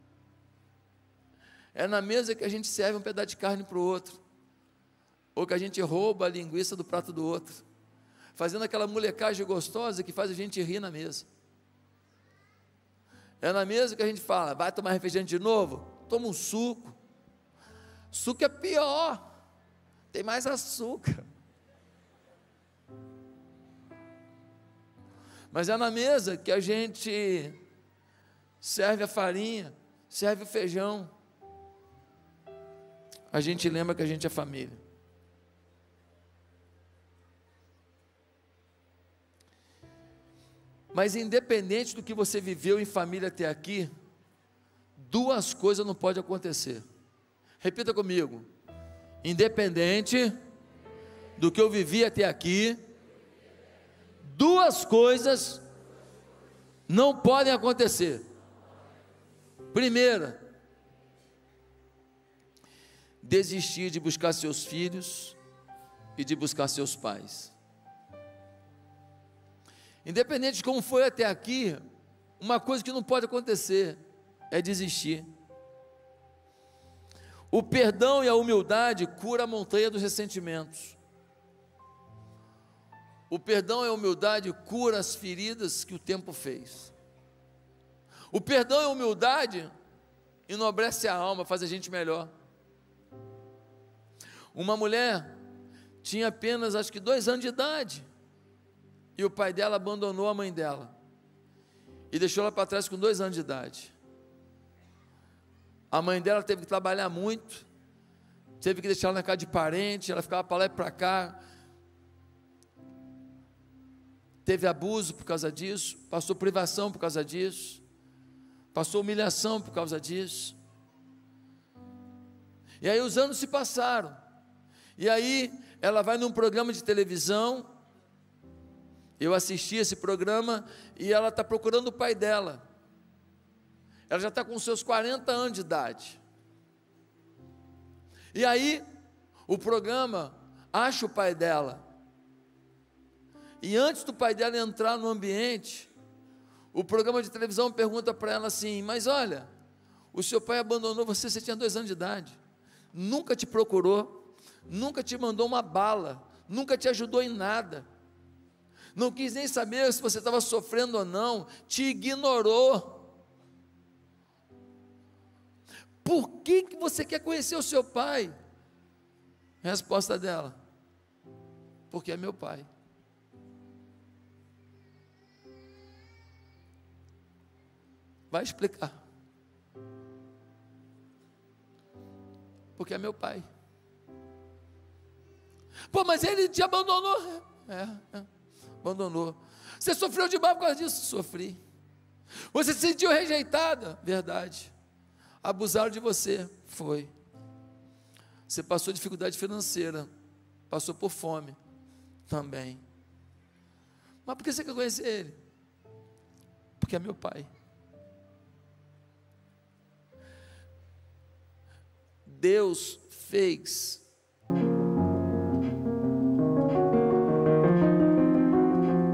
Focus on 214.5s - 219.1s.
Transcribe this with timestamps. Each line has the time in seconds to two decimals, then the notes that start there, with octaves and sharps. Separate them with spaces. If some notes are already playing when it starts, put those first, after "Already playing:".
Already playing: C#3 F3
214.61 A#3
214.79 F3
214.97 F#2
215.14 F3
215.32 A#3
215.50 C3
215.68 C3
215.85 A#3
216.03 C3
216.21 C3
216.39 D#3
216.57 C#4
216.75 F#4
216.93 A#3
217.10 F#4
217.28 D#3
217.46 D#3
217.64 F3
217.81 D#4
218.00 D#4
218.18 C4
218.35 C4
218.53 F#4
218.71 F3
218.88 F3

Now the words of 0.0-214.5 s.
É na mesa que a gente serve um pedaço de carne para o outro. Ou que a gente rouba a linguiça do prato do outro fazendo aquela molecagem gostosa que faz a gente rir na mesa. É na mesa que a gente fala, vai tomar refrigerante de novo? Toma um suco. Suco é pior, tem mais açúcar. Mas é na mesa que a gente serve a farinha, serve o feijão. A gente lembra que a gente é família. Mas independente do que você viveu em família até aqui, duas coisas não podem acontecer. Repita comigo. Independente do que eu vivi até aqui, duas coisas não podem acontecer. Primeira, desistir de buscar seus filhos e de buscar seus pais. Independente de como foi até aqui, uma coisa que não pode acontecer é desistir. O perdão e a humildade cura a montanha dos ressentimentos. O perdão e a humildade cura as feridas que o tempo fez. O perdão e a humildade enobrece a alma, faz a gente melhor. Uma mulher tinha apenas acho que dois anos de idade e o pai dela abandonou a mãe dela e deixou ela para trás com dois anos de idade. A mãe dela teve que trabalhar muito, teve que deixar ela na casa de parente, ela ficava para lá e para cá. Teve abuso por causa disso, passou privação por causa disso, passou humilhação por causa disso. E aí os anos se passaram. E aí ela vai num programa de televisão eu assisti esse programa e ela está procurando o pai dela. Ela já está com seus 40 anos de idade. E aí, o programa acha o pai dela. E antes do pai dela entrar no ambiente, o programa de televisão pergunta para ela assim: Mas olha, o seu pai abandonou você, você tinha dois anos de idade, nunca te procurou, nunca te mandou uma bala, nunca te ajudou em nada não quis nem saber se você estava sofrendo ou não, te ignorou. Por que, que você quer conhecer o seu pai? Resposta dela: Porque é meu pai. Vai explicar. Porque é meu pai. Pô, mas ele te abandonou. É, é, abandonou. Você sofreu demais por causa disso? Sofri. Você se sentiu rejeitada? Verdade. Abusaram de você? Foi. Você passou dificuldade financeira? Passou por fome? Também. Mas por que você quer conhecer ele? Porque é meu pai. Deus fez